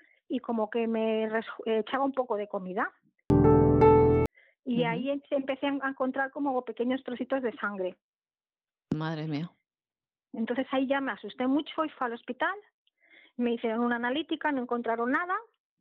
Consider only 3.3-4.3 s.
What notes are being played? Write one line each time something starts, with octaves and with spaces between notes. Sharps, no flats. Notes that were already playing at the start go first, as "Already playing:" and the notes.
Already playing: E1 E2 D3 A3 G4
A4
A4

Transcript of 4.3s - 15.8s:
Y ahí empecé a encontrar como pequeños trocitos de sangre. Madre mía. Entonces ahí ya me asusté mucho y fui al hospital. Me hicieron una analítica, no encontraron nada